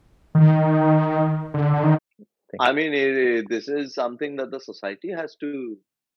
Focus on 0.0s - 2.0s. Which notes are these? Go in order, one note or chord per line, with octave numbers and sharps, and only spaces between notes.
D#3
D3
D3
D#3